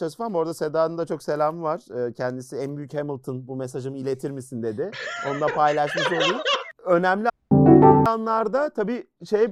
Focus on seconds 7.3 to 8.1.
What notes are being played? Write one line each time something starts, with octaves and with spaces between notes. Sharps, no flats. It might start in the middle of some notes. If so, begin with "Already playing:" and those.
F2 D3 G3
E4 F#4
G4 A4